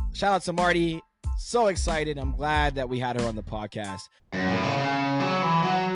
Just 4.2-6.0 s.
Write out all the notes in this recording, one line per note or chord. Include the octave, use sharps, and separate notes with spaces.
F#2
A2
C#3
C#3
F#3
E3
F#3